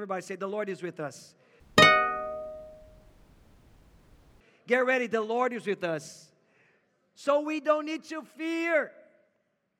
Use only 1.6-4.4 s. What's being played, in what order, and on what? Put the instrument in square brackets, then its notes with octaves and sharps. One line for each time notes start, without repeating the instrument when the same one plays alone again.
[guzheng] D#5 F#5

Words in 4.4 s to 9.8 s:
Get ready, the Lord is with us. So we don't need to fear.